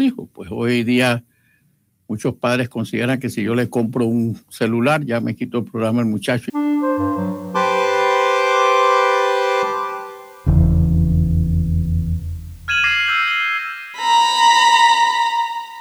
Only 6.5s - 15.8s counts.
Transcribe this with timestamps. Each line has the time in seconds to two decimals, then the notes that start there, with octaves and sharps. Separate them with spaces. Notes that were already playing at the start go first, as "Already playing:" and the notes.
6.55 D4
6.83 C5
6.99 G2
7.17 F#3
7.55 G4 B4 C5 A5 C6 D6
10.46 F1 E2 C#3
12.68 F6 G#6 D#7 E7 F#7
12.84 D6 G#6 A#6 C7 D#7 E7
13.06 E6 G6 F#7
13.28 C7 G7
13.98 A#5 B5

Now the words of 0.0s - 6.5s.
hijos. Pues hoy día muchos padres consideran que si yo le compro un celular, ya me quito el programa el muchacho,